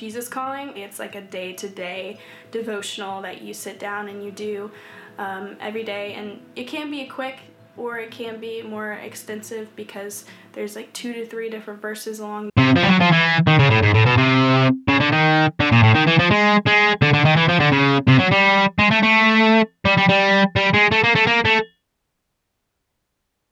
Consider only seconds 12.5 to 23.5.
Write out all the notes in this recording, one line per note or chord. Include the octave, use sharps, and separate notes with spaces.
C3
F3
G3
F#3
F3
E3
D#3
C#3
A2
G#2
A2
B2
C3
C#3
D3
D#3
D3
A#2
A2
D#3
E3
F3
G#3
G#3
D3
D3
D#3
E3
F3
D3
C#3
C3
F#3
G3
G#3
A3
A3
G3
G3
G3
G3
G#3
A3
A#3
A3
A#3
A3